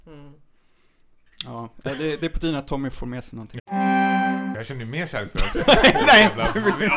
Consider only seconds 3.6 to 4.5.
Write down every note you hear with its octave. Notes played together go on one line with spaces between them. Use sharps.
G3 C4 G5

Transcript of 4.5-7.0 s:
Jag känner ju mer kärlek för det. Nej!